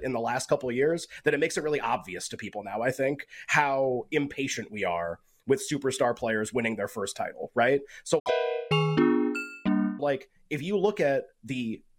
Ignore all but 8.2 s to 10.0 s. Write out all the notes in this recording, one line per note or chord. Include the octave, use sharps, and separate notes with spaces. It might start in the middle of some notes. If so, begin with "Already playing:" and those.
A#4 B4 D#5 E5 F#5 B5
D#3 G#4 G#5 C#6 F7
B3 D4 F4 G#4
F6 E7
G3 A#3 D4